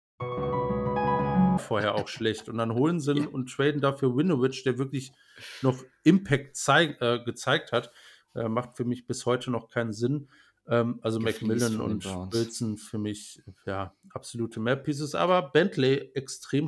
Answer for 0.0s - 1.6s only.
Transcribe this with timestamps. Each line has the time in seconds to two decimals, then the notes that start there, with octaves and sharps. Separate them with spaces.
0.20 B2 C#6
0.31 C#6
0.37 C#2
0.42 C#6
0.52 C#2 B5
0.69 G#3
0.85 B2 B5
0.96 G#5
1.03 C#2 B5
1.19 C#2 G#5
1.34 F#3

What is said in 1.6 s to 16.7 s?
vorher auch schlecht. Und dann holen sie ja. und traden dafür Winovich, der wirklich noch Impact zeig, äh, gezeigt hat. Äh, macht für mich bis heute noch keinen Sinn. Ähm, also Macmillan und Wilson für mich ja absolute Map Pieces. Aber Bentley extrem